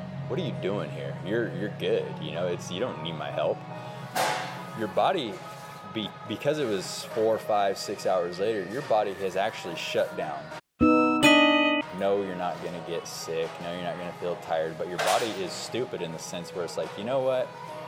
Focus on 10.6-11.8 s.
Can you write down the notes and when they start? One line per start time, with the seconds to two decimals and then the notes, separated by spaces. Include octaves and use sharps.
10.81 B3 D#4 E6
11.23 D4 D#5 G#5 B6 D#7 F#7